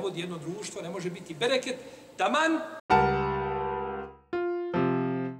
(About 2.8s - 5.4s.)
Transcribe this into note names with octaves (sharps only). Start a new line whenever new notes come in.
C#2 G3 A#4 F#5 A5
F4
C3 F3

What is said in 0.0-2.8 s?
vodi jedno društvo, ne može biti bereket. Taman